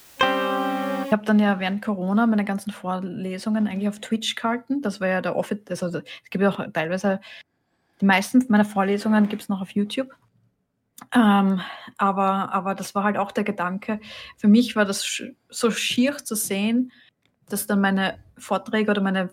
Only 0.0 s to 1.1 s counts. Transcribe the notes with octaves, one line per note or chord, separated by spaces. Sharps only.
G3 C4 C#4 G4 C5